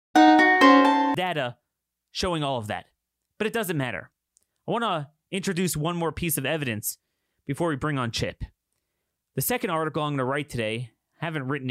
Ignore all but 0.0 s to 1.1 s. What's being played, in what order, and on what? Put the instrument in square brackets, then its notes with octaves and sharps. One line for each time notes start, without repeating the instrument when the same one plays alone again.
[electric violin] D#4 [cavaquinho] F#5
[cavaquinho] F#4
[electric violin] C#4 [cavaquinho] C5
[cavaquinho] A5